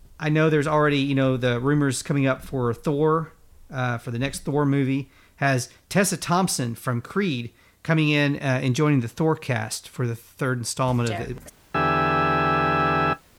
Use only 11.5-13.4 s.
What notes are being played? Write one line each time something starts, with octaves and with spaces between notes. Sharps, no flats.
E2 D3 G4 E5 G#5 E6